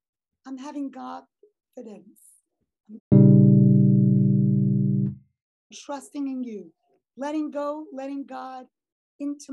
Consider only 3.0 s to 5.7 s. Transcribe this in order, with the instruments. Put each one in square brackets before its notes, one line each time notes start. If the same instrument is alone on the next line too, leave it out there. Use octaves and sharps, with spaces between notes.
[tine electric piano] A#2 C#3 G3 D#4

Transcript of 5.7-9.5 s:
trusting in you, letting go, letting God into